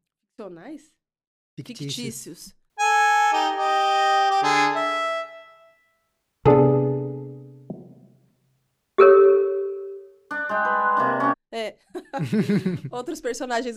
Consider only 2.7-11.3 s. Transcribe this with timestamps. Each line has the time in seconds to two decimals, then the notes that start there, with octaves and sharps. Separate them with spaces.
2.79 A4 G#5
3.33 D#4 G4
3.56 G4 D#5
4.31 G4
4.43 D3 G#4
4.76 E5
6.45 C3 B3 D4 G#4 A4
8.98 G4 A4 A#4 C#5
10.31 D4
10.49 G#3 G5
10.65 B4
10.97 C3 A#3 D4
11.20 C#4 G4